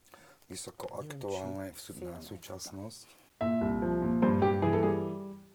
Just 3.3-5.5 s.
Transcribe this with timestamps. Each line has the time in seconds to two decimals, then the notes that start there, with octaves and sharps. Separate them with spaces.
3.41 A#2 E5
3.61 C2
3.82 F3
4.02 A#2
4.22 G2 C5
4.42 G2 G4
4.62 E3 G#4
4.73 A4
4.83 G3 G#4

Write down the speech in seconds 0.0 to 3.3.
Vysoko aktuálne v, na súčasnosť.